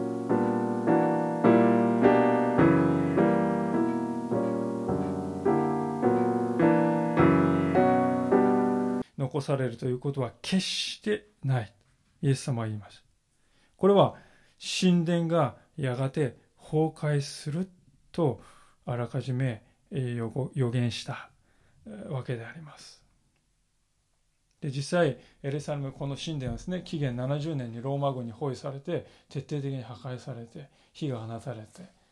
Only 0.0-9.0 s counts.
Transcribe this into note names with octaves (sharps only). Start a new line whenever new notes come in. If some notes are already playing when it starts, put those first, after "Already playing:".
Already playing: A#2 F#3 C#4
A#2 G3 B3 D4
E3 A#3 D4 F#4
A#2 G3 A#3 E4
B2 A#3 D4 G4
F#2 C#3 E3
E3 G3 A#3
B2 A#3 E4
A#2 G3 A#3 C#4
F#2 D3 G3
D3 A#3 E4 G4
A#2 F#3 B3
E3 A#3 D4
F#2 C#3 E3
B2 F#3 C#4 F#4
B2 G3 B3 D4 G4